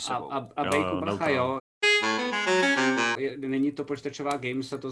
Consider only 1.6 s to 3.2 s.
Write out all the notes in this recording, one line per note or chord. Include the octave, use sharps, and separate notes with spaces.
G#4
A2
B3
G#3
F#3
C#4
C3
A#2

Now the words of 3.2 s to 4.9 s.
je, není to počítačová games a to